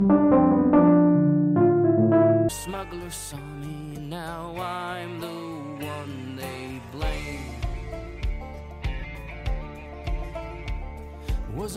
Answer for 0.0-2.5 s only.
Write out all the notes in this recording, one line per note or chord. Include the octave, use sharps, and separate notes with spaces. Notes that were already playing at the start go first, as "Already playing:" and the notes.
Already playing: C2 G3
D4
F2 C4
B3
F3 D4
D3
A2 F4
E4
A2
E4